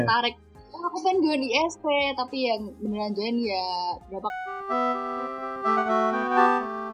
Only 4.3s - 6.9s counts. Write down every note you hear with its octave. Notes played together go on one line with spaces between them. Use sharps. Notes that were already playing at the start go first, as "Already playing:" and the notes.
Already playing: F#5
G4
B3 E5
G4
C4
G4
A3 E5
F#5
F#4 E5
B3 G5
G5
G4 A5
A3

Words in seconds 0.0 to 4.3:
tertarik oh, aku pengen join ISP tapi yang beneran join ya berapa?